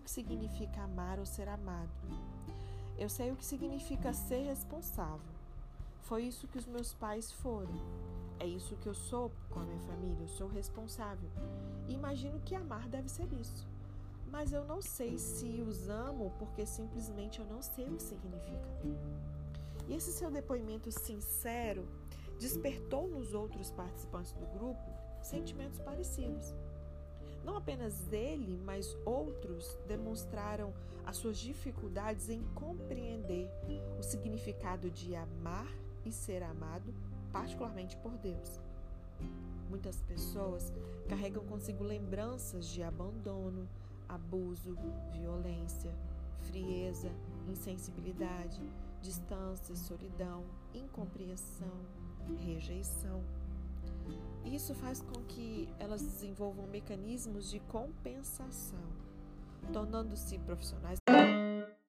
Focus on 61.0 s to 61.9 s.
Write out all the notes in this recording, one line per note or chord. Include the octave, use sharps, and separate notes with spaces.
B3
D4
G#3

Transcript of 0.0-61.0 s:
que significa amar ou ser amado. Eu sei o que significa ser responsável. Foi isso que os meus pais foram. É isso que eu sou com a minha família. Eu sou responsável. E imagino que amar deve ser isso. Mas eu não sei se os amo porque simplesmente eu não sei o que significa. E esse seu depoimento sincero despertou nos outros participantes do grupo sentimentos parecidos. Não apenas ele, mas outros demonstraram as suas dificuldades em compreender o significado de amar e ser amado, particularmente por Deus. Muitas pessoas carregam consigo lembranças de abandono, abuso, violência, frieza, insensibilidade, distância, solidão, incompreensão, rejeição isso faz com que elas desenvolvam mecanismos de compensação, tornando-se profissionais